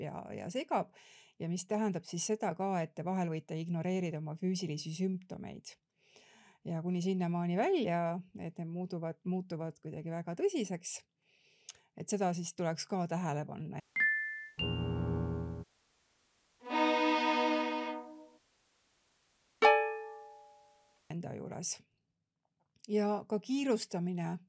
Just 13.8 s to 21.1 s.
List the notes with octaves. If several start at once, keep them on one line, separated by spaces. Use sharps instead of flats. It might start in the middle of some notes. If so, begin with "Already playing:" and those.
A6 C7
A#1 E2 F7
B3 D#4
A4 D5 G#5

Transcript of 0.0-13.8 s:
ja, ja segab ja mis tähendab siis seda ka, et te vahel võite ignoreerida oma füüsilisi sümptomeid. ja kuni sinnamaani välja, et need muutuvad, muutuvad kuidagi väga tõsiseks. et seda siis tuleks ka tähele panna